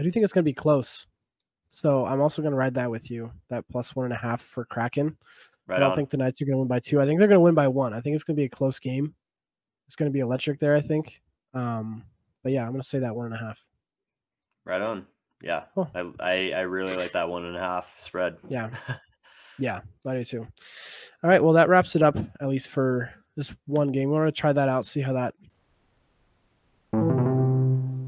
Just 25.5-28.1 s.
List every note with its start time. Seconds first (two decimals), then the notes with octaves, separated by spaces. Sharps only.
26.93 A2
27.01 E3
27.10 C3
27.18 B2
27.26 C3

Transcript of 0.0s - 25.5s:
do think it's going to be close. So I'm also going to ride that with you. That plus one and a half for Kraken. Right I don't on. think the Knights are going to win by two. I think they're going to win by one. I think it's going to be a close game. It's going to be electric there. I think. Um, but yeah, I'm going to say that one and a half. Right on. Yeah. Cool. I, I I really like that one and a half spread. Yeah. Yeah, I do too. All right, well that wraps it up at least for this one game. We want to try that out, see how that